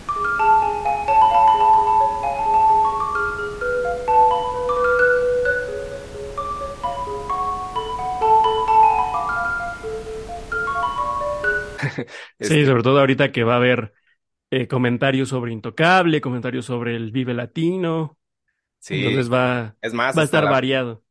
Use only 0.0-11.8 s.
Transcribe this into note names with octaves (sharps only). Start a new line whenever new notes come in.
D6
G#4
F6
G#4 A5
G#4 G#5
F5 G#5
C#5 A5
B5
F5 A5
B5
G#4
A5
G#4 B5
A5
C#5
F5 G#5
A5
G#4
A5
G#4 A5
C#6
G#4
D6
G#4 F6
G#4
B4 F6
F5
B4 A5
F5 B5
B4
D6
B4
F6
B4 F#6
B4
C#5 F#6
G#4
C#5
G#4
C#5 D6
C#5
F5 B5
G#4
F#5 C#6
F#5
A4 B5
F#5
A4 A5
A4 B5
A4 A5
G#5
F#5
B5
F5 D6
F6
F5
F6
F5
A4
A4
F5
A4 F6
C#6
F5
B5
D5 C#6
D5
G#4 F#6